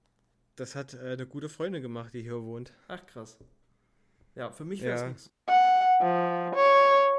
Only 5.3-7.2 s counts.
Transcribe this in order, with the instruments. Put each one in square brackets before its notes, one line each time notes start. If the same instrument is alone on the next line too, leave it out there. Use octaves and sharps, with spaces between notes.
[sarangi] F#5
F3
C#5